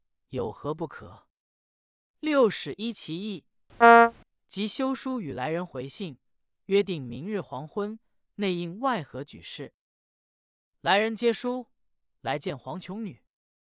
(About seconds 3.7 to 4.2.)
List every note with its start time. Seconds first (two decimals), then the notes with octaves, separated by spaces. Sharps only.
3.81 A#3